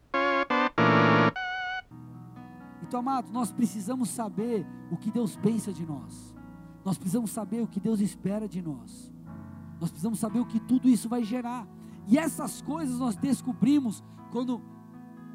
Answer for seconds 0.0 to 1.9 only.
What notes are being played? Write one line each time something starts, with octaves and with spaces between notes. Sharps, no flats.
C#4 F4 C#5
B3 D4 C5 A5
A#2 E3 A3 C#4 D4 A#4
F#5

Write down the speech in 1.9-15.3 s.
Então, amado, nós precisamos saber o que Deus pensa de nós. Nós precisamos saber o que Deus espera de nós. Nós precisamos saber o que tudo isso vai gerar. E essas coisas nós descobrimos quando